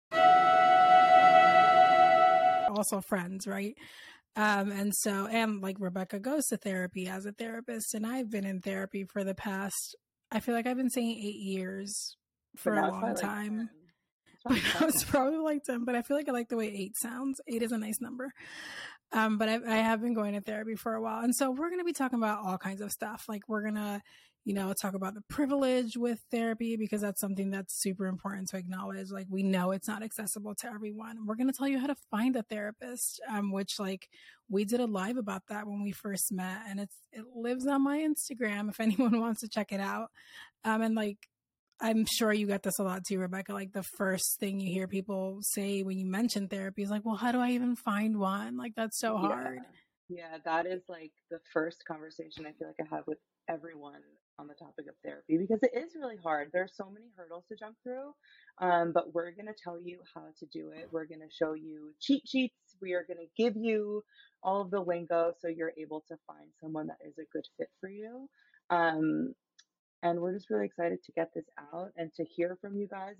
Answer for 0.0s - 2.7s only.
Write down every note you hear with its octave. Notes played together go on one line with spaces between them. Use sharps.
E5 F#5